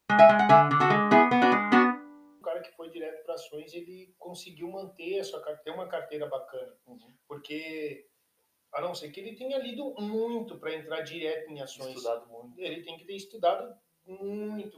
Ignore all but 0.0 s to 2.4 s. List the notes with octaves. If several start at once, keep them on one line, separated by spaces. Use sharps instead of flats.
G#3
E5 G#5
G#3
F#5
D3 E5 G#5
D3
F#4 A4
G#3
B3 E4 G#4
B3
D4 F#4
G#3
B3 D4 F#4